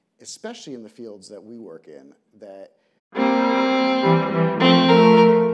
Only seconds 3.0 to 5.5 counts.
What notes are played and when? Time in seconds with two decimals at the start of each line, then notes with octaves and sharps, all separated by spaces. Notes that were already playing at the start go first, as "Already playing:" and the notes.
3.16 G3 A#3 C4
4.03 E3 G3
4.31 E3 G3
4.60 F3 A3 C4
4.89 F3 A3 A#4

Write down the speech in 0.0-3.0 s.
especially in the fields that we work in, that